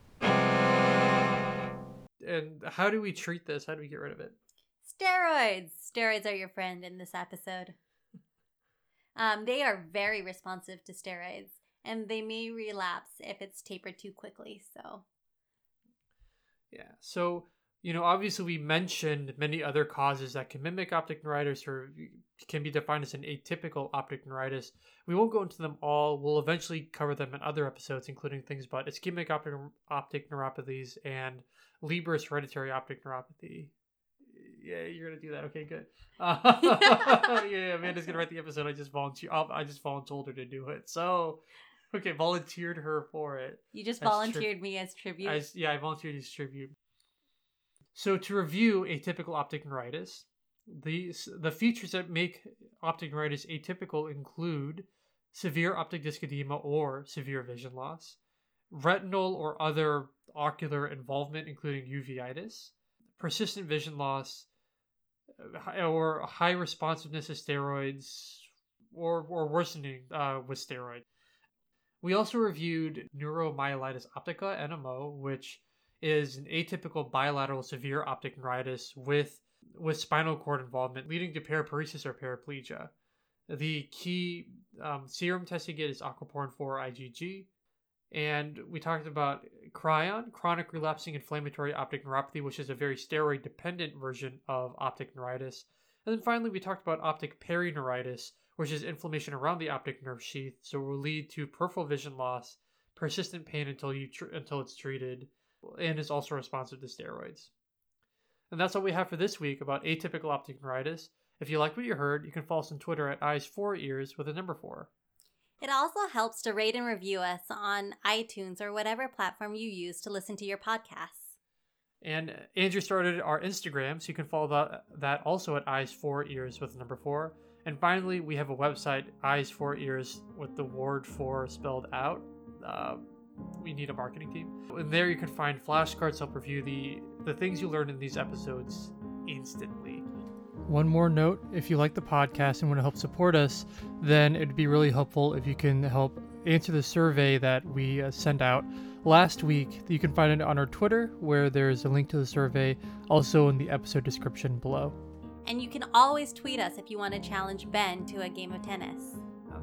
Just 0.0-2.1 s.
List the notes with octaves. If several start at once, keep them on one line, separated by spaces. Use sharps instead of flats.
C3 F3 G3 G#3 B3 C4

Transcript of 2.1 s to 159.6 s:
and how do we treat this? How do we get rid of it? Steroids! Steroids are your friend in this episode. Um, they are very responsive to steroids, and they may relapse if it's tapered too quickly. So, yeah. So, you know, obviously we mentioned many other causes that can mimic optic neuritis or can be defined as an atypical optic neuritis. We won't go into them all. We'll eventually cover them in other episodes, including things about ischemic optic, optic neuropathies and Leber's hereditary optic neuropathy. Yeah, you're gonna do that. Okay, good. Uh, yeah, Amanda's gonna write the episode. I just volunteer. I just volunteered her to do it. So, okay, volunteered her for it. You just As tri- volunteered me as tribute. I, yeah, I volunteered as tribute. So to review atypical optic neuritis, the the features that make optic neuritis atypical include severe optic disc edema or severe vision loss, retinal or other ocular involvement, including uveitis, persistent vision loss, uh, or high responsiveness to steroids, or or worsening uh, with steroid. We also reviewed neuromyelitis optica (NMO), which is an atypical bilateral severe optic neuritis with with spinal cord involvement, leading to paraparesis or paraplegia. The key um, serum test you get is aquaporin 4 IgG. And we talked about CRION, chronic relapsing inflammatory optic neuropathy, which is a very steroid dependent version of optic neuritis. And then finally, we talked about optic perineuritis, which is inflammation around the optic nerve sheath, so will lead to peripheral vision loss, persistent pain until you tr- until it's treated, and is also responsive to steroids. And that's all we have for this week about atypical optic neuritis. If you like what you heard, you can follow us on Twitter at eyes4ears with a number 4. It also helps to rate and review us on iTunes or whatever platform you use to listen to your podcasts. And Andrew started our Instagram, so you can follow that, that also at eyes4ears with a number 4. And finally, we have a website, Eyes for Ears, with the word for spelled out. Uh, we need a marketing team. And there you can find flashcards to help review the, the things you learned in these episodes instantly. One more note if you like the podcast and want to help support us, then it'd be really helpful if you can help answer the survey that we uh, sent out last week. You can find it on our Twitter, where there's a link to the survey, also in the episode description below. And you can always tweet us if you want to challenge Ben to a game of tennis. I'm